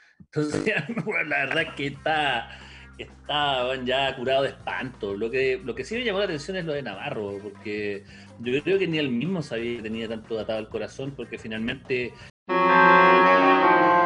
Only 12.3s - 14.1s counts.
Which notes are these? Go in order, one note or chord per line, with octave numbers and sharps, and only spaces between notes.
F2 F#3
F3
F2
F#2
F#2
D#3
A2 F3
A2